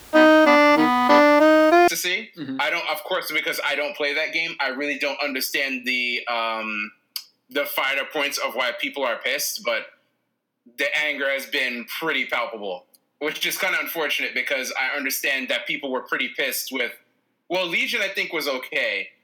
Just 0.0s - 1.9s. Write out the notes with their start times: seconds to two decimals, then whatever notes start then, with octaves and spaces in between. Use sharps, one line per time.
0.15 B3 D#4
0.46 B3 D4
0.77 D#3 B3
1.09 B3 D4
1.40 D#4
1.72 F4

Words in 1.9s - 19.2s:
to see. Mm-hmm. I don't, of course, because I don't play that game. I really don't understand the um, the finer points of why people are pissed, but the anger has been pretty palpable, which is kind of unfortunate because I understand that people were pretty pissed with. Well, Legion, I think, was okay,